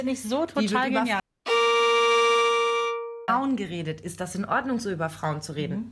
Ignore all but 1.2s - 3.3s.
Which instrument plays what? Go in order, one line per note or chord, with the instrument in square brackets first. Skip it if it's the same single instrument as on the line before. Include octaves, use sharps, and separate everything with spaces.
[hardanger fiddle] A#4 D6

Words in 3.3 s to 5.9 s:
Frauen geredet? Ist das in Ordnung, so über Frauen zu reden?